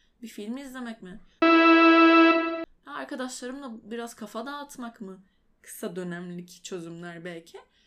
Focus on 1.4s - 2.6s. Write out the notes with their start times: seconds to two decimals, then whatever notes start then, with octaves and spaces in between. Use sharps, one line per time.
1.42 E4